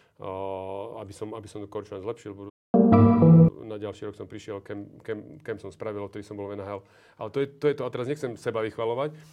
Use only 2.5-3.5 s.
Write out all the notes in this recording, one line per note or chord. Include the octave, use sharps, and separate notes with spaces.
G3 A3 A#3
G#2 A#3 E5 B5 D6
E3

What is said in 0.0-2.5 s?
aby som, aby som to Korčulan zlepšil.